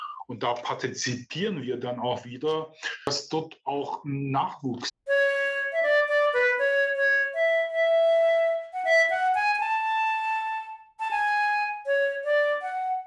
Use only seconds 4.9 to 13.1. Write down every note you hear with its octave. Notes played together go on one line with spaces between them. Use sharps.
C#5
E5
D5
D5
B4
C#5
C#5
E5
E5
F#5
E5
F#5
G#5
G#5
A5
A5
G#5
C#5
D5
F#5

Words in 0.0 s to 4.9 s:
und da partizipieren wir dann auch wieder, dass dort auch